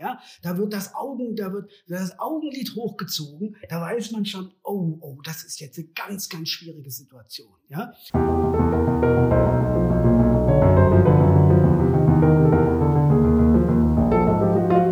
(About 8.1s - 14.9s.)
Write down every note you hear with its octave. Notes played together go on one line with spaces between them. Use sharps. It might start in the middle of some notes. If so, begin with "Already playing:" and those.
E2 G4
E2
G4
E2
A4
E2
E2 A#4
E2
B2 A#4
E2
B1 C5
B1
B1
F3
B1
A#2
B1
B1
D3 C#5
F#2
G1 C5
F3
D3 B4
F#2
D3
F3
E2
C3
D#3
E2
D#3 A#4
C3
A4
E2 A#4
E2
D3 A4
D3
D#2 G#4
D#2
D#2
F3
D#2
D#2
A#1
F3 A4
G#2 A4
F3 G4
F3 F#4
F3 F4 F#4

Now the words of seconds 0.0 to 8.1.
Ja, da wird das Augen, da wird das Augenlid hochgezogen. Da weiß man schon, oh, oh, das ist jetzt eine ganz, ganz schwierige Situation, ja,